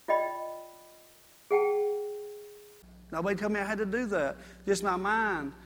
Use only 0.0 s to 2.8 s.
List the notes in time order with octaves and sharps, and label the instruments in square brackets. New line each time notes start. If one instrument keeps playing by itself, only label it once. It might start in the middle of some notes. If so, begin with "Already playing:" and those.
[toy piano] F4 D5 D#5 G5 B5
G#4 F#5 G5 A5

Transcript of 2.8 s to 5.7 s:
Nobody told me I had to do that. Just my mind.